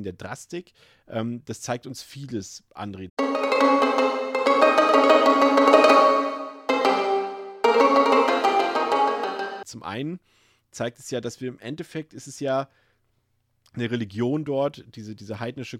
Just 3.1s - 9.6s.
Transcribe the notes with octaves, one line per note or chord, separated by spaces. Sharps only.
C#4 C#5
D#5
C#5
C5
C#4 C#5
C4 C5
C4 C5
C5
C#4 C#5
D#4 D#5
D#4 D#5
D#5
C#4 C#5
C#5
D#4 D#5
C#4 C#5
C#4 C#5
C#4 C#5
C#5
D#4 D#5
D#5
C#4 C#5
C4 C5
G3 G4
A#3 A#4
C5
C#4 C#5
C#4 C#5
A#4
C4 C5
F3 F4
G3 G4
F3 F4
D#3 D#4
C#3 C#4
A#3
G3
G3